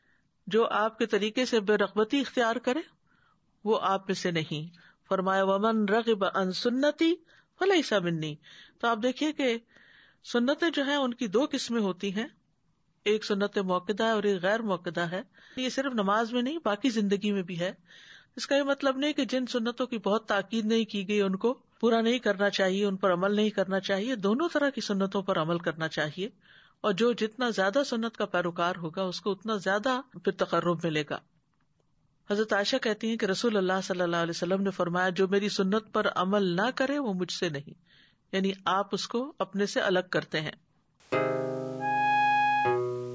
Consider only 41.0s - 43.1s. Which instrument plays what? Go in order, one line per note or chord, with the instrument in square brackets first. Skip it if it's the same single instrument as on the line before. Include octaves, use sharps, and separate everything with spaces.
[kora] C3 D#3 G#4
[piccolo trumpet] G#5
[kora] B2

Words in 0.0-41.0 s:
جو آپ کے طریقے سے بے رغبتی اختیار کرے وہ آپ میں سے نہیں۔ فرمایا، ومن رغب ان سنتی فلح سا تو آپ دیکھیے کہ سنتیں جو ہیں، ان کی دو قسمیں ہوتی ہیں۔ ایک سنت موقع ہے اور ایک غیر موقع ہے۔ یہ صرف نماز میں نہیں، باقی زندگی میں بھی ہے۔ اس کا یہ مطلب نہیں کہ جن سنتوں کی بہت تاکید نہیں کی گئی، ان کو پورا نہیں کرنا چاہیے، ان پر عمل نہیں کرنا چاہیے۔ دونوں طرح کی سنتوں پر عمل کرنا چاہیے۔ اور جو جتنا زیادہ سنت کا پیروکار ہوگا، اس کو اتنا زیادہ پھر تقرب ملے گا۔ حضرت عائشہ کہتی ہیں کہ رسول اللہ صلی اللہ علیہ وسلم نے فرمایا، جو میری سنت پر عمل نہ کرے وہ مجھ سے نہیں۔ یعنی آپ اس کو اپنے سے الگ کرتے ہیں۔